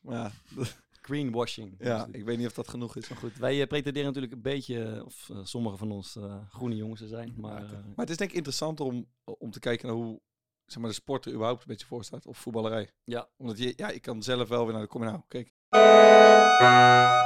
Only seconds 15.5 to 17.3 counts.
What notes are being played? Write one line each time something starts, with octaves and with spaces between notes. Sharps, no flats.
G#3 A3 B3 F#5 D#6
B2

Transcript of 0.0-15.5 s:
Maar ja, Greenwashing. ja, ik weet niet of dat genoeg is. Maar goed, wij eh, pretenderen natuurlijk een beetje, of eh, sommige van ons, eh, groene jongens te zijn. Maar eh, Maar het is denk ik interessant om, om te kijken naar hoe zeg maar, de sport er überhaupt een beetje voor staat. Of voetballerij. ja, Omdat je, ja, ik kan zelf wel weer naar de kom nou, oké, ik